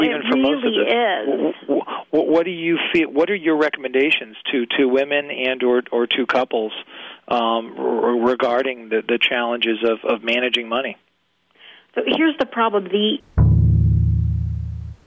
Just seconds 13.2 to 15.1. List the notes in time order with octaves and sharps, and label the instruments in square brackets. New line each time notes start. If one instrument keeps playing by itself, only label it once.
[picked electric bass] D#2 A2 D3 E3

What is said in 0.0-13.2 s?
even for really most of. What, what do you feel what are your recommendations to to women and or or to couples um, regarding the, the challenges of, of managing money. So here's the problem: the